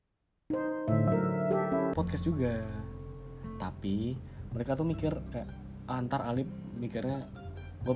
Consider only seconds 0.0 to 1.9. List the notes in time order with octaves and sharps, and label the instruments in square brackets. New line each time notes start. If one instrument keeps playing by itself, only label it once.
[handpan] D#4 C5
[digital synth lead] A2 [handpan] D3 E5
[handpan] F#3 A#4 [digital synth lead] E5
[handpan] G4 A4 E5
[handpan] C#4 [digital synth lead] E4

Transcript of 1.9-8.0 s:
podcast juga. Tapi mereka tuh mikir kayak ah, ntar Alip mikirnya gue